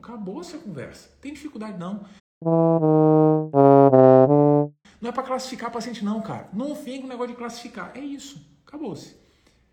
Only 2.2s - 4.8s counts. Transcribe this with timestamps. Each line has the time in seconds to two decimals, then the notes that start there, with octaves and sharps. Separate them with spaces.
2.44 E3
2.80 D#3
3.54 C#3
3.90 C3
4.28 D3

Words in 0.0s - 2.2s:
Acabou essa conversa. Tem dificuldade não.